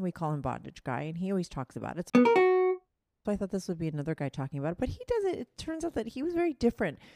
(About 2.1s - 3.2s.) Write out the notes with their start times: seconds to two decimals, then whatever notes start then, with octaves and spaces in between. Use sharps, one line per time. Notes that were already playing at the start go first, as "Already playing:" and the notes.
2.15 B3
2.25 A#4
2.36 F#4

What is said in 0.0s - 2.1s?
We call him Bondage Guy. And he always talks about it.